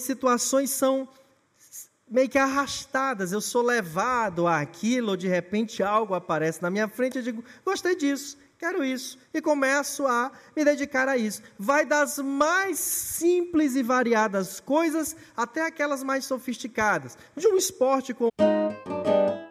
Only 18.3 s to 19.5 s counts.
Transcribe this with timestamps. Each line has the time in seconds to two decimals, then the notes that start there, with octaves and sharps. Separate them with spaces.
18.39 G#3 D#4 F4 F#5
18.70 C5
18.86 F#2 D4
19.05 G3 B3 D4 F4 G#4 D#5
19.28 E4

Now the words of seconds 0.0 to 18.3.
situações são meio que arrastadas. Eu sou levado àquilo, ou de repente algo aparece na minha frente e digo: gostei disso, quero isso. E começo a me dedicar a isso. Vai das mais simples e variadas coisas até aquelas mais sofisticadas. De um esporte com